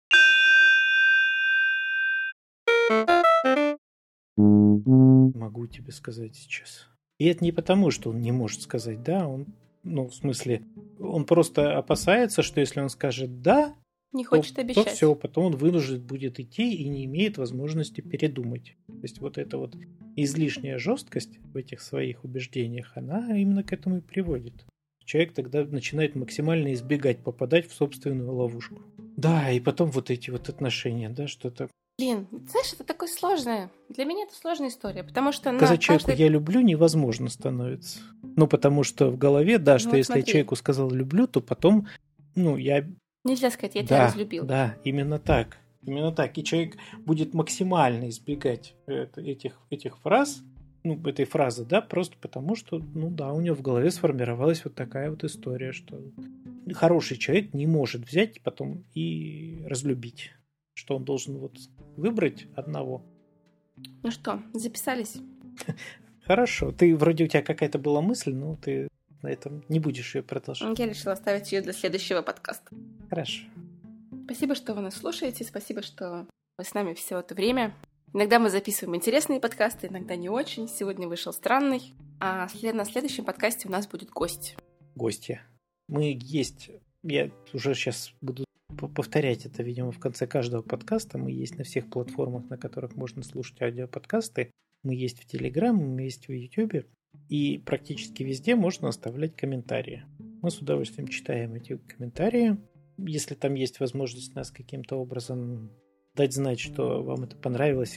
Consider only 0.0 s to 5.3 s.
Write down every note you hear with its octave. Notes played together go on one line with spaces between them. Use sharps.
G6 D#7 F7
A#4
A3
F4
E5
C4
D4
G#2
C3